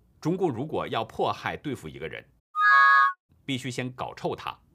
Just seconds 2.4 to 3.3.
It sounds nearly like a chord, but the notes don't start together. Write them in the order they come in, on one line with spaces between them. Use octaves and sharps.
D#6 G#6 F#6 C#6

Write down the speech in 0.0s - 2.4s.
中共如果要迫害对付一个人，